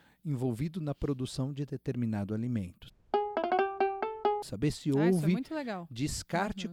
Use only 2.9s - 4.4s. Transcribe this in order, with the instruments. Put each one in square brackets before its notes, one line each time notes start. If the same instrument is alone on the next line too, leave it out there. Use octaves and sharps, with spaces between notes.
[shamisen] G#4
E4
F4
F#4
G4
G4
A4
G#4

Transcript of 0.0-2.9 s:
envolvido na produção de determinado alimento.